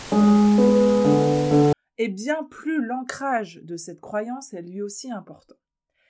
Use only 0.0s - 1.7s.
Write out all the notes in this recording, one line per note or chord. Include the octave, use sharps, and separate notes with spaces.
G#3
B3
D3
D3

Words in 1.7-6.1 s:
et bien plus l'ancrage de cette croyance est lui aussi important.